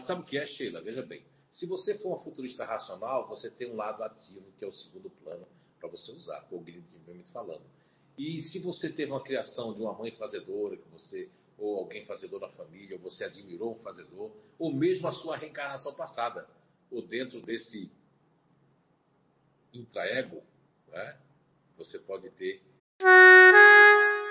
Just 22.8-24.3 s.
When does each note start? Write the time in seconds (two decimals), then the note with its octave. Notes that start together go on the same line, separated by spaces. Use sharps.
23.03 F#4
23.53 G#4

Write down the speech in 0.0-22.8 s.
sabe o que é Sheila? Veja bem. Se você for uma futurista racional, você tem um lado ativo, que é o segundo plano, para você usar, cognitivamente falando. E se você teve uma criação de uma mãe fazedora, que você ou alguém fazedor na família, ou você admirou um fazedor, ou mesmo a sua reencarnação passada, ou dentro desse intraego, né, você pode ter